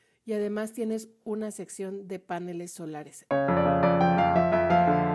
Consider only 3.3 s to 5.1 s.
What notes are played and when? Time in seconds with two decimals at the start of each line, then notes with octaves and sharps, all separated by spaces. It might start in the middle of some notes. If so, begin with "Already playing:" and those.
3.31 C#3 C#5
3.48 F2
3.57 D5
3.65 C#3
3.83 F2 D5
4.01 F3 G5
4.17 F2 F5
4.35 F3 E5
4.52 F2 E5
4.70 F3 F5
4.87 D3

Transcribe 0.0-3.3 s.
y además tienes una sección de paneles solares.